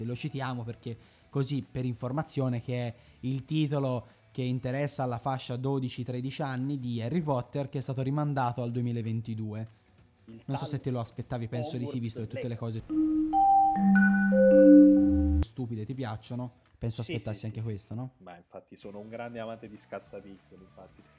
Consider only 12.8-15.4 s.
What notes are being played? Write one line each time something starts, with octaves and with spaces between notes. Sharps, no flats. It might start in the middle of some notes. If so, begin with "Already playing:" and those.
D#4
G5
G3
F#6
C5
D4
D#2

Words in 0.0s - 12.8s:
Lo citiamo perché così, per informazione, che è il titolo che interessa alla fascia 12-13 anni di Harry Potter, che è stato rimandato al 2022. Non so se te lo aspettavi, penso di sì, Hogwarts visto che tutte le cose